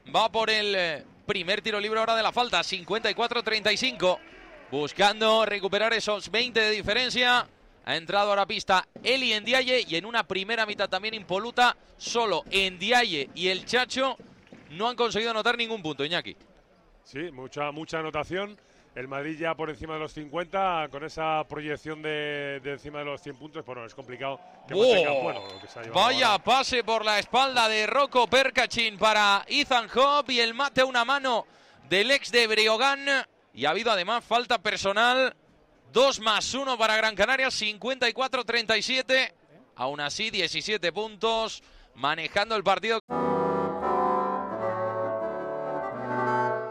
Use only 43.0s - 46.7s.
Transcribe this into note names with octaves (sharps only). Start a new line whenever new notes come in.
F#2 E3 G3 B3
D2 D3 G3 C4
C4
A2 F#3 A3 E4
G4
F#4
C4
D4
D2 D3 F#3 A3 E4
E4
C4
D4
G4
B2 A3
C4
D4
G4
A4